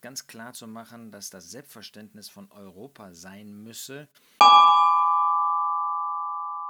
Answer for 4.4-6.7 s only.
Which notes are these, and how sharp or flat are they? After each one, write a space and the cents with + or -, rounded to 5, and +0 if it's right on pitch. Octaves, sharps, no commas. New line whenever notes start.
G#5 +0 B5 +30 D6 +0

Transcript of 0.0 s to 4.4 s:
ganz klar zu machen, dass das Selbstverständnis von Europa sein müsse,